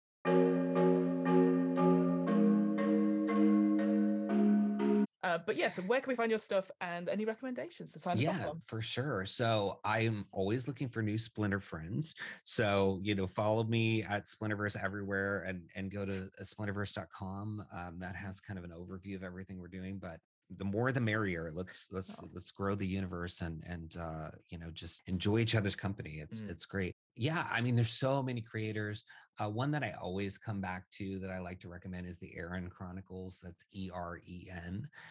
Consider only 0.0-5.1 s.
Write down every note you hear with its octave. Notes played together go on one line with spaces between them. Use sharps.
F3 C4 F#4 A#4 C#5
F3 C4 F#4 A#4 C#5
F3 C4 F#4 A#4 C#5
F3 C4 F#4 A#4 C#5
G#3 D#4 A#4 C#5
G#3 D#4 A#4 C#5
G#3 D#4 A#4 C#5
G#3 D#4 A#4 C#5
G#3 C#4 F4 G#4
G#3 C#4 F4 G#4